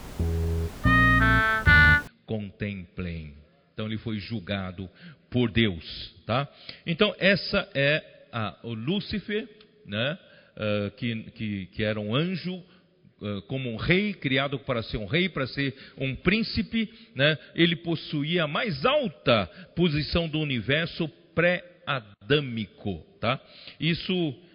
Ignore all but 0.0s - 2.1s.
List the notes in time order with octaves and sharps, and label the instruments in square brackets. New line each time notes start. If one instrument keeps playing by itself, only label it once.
[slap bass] E2
[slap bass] A#1 C4 [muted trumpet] D#5
[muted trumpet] A3
[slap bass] G1 D#2 A#3 [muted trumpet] D4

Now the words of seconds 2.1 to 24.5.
contemplem. Então ele foi julgado por Deus, tá? Então essa é a, o Lúcifer, né? Uh, que, que, que era um anjo como um rei, criado para ser um rei, para ser um príncipe, né? ele possuía a mais alta posição do universo pré-adâmico. Tá? Isso,